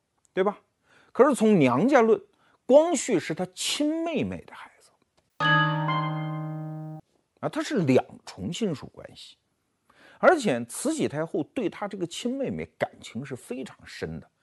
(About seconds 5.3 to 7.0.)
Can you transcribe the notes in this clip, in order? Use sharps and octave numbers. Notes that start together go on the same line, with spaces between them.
D#3 D4 D#6 G#6 F#7
C6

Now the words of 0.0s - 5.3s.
对吧？可是从娘家论，光绪是他亲妹妹的孩子，